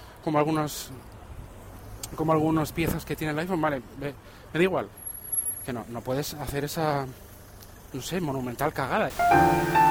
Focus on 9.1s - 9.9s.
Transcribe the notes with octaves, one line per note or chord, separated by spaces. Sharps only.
F5
E2 D3 F3 G5
A5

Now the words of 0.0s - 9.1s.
como algunos como algunas piezas que tiene el iPhone, vale, me, me da igual. Que no, no puedes hacer esa, no sé, monumental cagada.